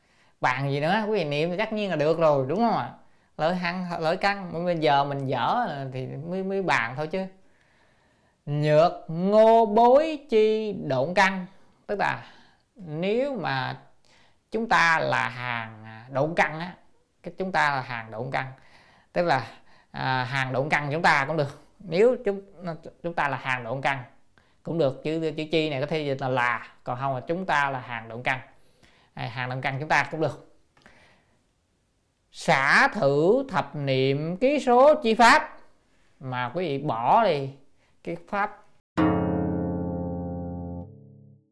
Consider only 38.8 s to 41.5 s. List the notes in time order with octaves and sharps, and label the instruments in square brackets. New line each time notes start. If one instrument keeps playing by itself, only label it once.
[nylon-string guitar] F2 [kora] G#2 C#3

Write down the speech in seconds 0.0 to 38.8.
Bàn gì nữa quý vị niệm thì chắc nhiên là được rồi đúng không ạ? Lợi hăng lợi căn bây giờ mình dở thì mới mới bàn thôi chứ. Nhược ngô bối chi độn căn tức là nếu mà chúng ta là hàng độn căn á cái chúng ta là hàng độn căn tức là à, hàng độn căn chúng ta cũng được. Nếu chúng chúng ta là hàng độn căn cũng được chứ chữ chi này có thể dịch là là còn không là chúng ta là hàng độn căn à, hàng độn căn chúng ta cũng được. Xả thử thập niệm ký số chi pháp. Mà quý vị bỏ đi cái pháp